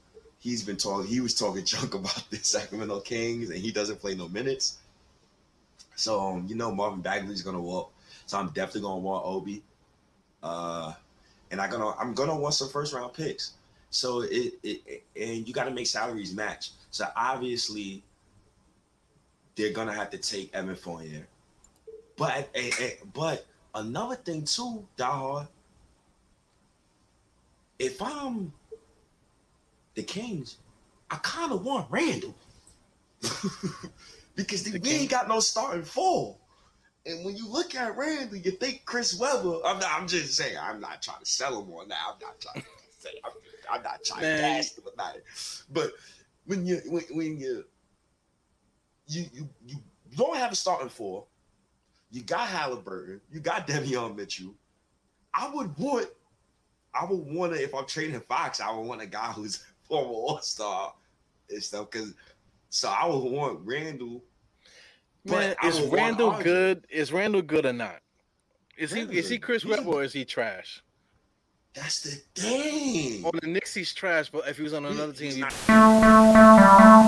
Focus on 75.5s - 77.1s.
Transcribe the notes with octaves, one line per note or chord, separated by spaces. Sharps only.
A3
A3
A3
G3
A3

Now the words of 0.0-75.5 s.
he's been talking. He was talking junk about the Sacramento Kings, and he doesn't play no minutes. So um, you know, Marvin Bagley's gonna walk. So I'm definitely gonna want Obi. Uh, and I'm gonna I'm gonna want some first round picks. So it, it, it and you got to make salaries match. So obviously they're gonna have to take Evan Fournier. But eh, eh, eh, but another thing too, Dahar, if I'm the Kings, I kind of want Randle because the we ain't got no starting four. And when you look at Randle, you think Chris Webber. I'm not. I'm just saying. I'm not trying to sell him on that. I'm not trying to say. I'm, I'm not trying Man. to cast him about it. But when you when, when you you you you don't have a starting four, you got Halliburton, you got Davion Mitchell. I would want. I would want to if I'm trading Fox. I would want a guy who's former All Star and stuff. Because so I would want Randle Man, is Randle good? Is Randle good or not? Is Randle's he is he Chris Webber or is he trash? That's the thing. On the Knicks, he's trash, but if he was on another he, team, he'd not,